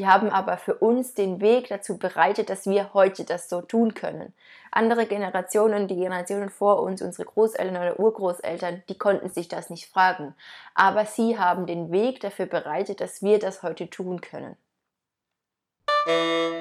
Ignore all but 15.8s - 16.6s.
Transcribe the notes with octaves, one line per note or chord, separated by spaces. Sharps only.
D5
E3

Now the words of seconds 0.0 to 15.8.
Die haben aber für uns den Weg dazu bereitet, dass wir heute das so tun können. Andere Generationen, die Generationen vor uns, unsere Großeltern oder Urgroßeltern, die konnten sich das nicht fragen. Aber sie haben den Weg dafür bereitet, dass wir das heute tun können.